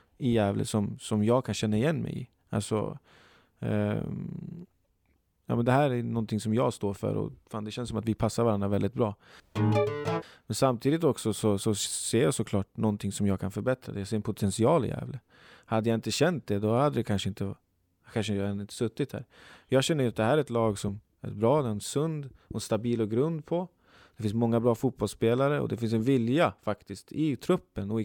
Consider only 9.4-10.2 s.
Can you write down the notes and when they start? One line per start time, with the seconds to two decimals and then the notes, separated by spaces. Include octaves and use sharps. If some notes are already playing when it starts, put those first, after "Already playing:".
9.55 A2 D#3 G#3
9.72 G#4 D5
9.87 D3
10.05 D3 E3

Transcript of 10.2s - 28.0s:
Men samtidigt också så, så ser jag såklart någonting som jag kan förbättra. Jag ser en potential i Gävle. Hade jag inte känt det, då hade det kanske inte kanske jag inte suttit här. Jag känner att det här är ett lag som är bra, en sund och stabil och grund på. Det finns många bra fotbollsspelare och det finns en vilja faktiskt i truppen och i